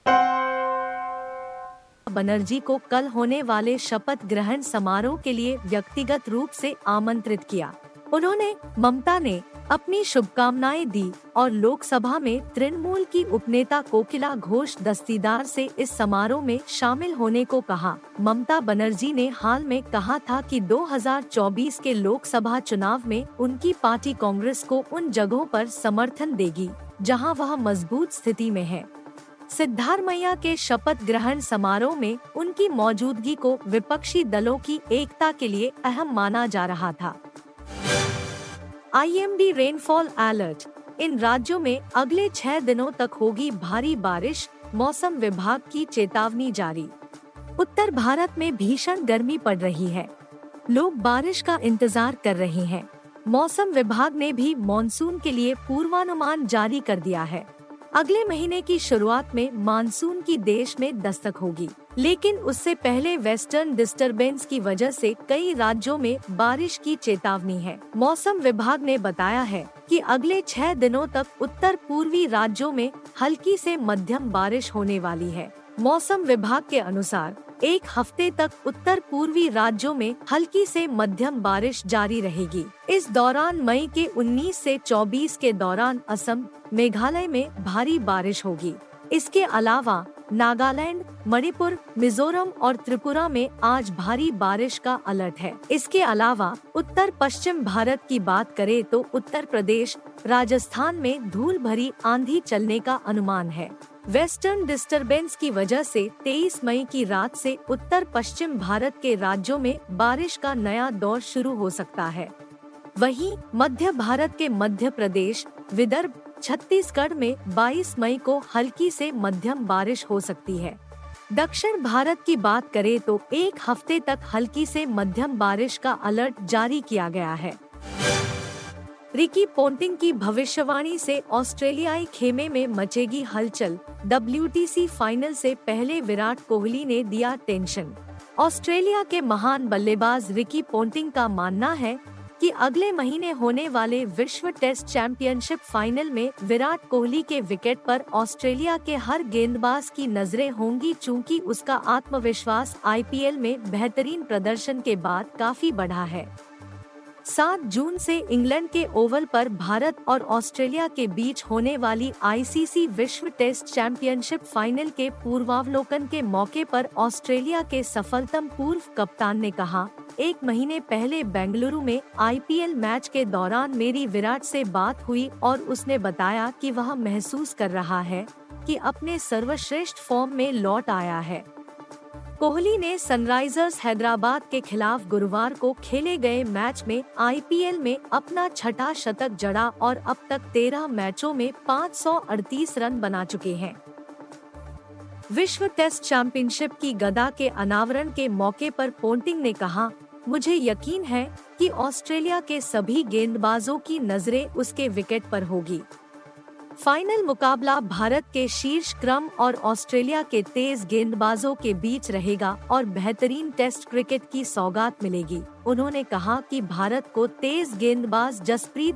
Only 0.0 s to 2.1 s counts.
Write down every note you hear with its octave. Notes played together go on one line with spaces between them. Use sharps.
C4 C5 F#5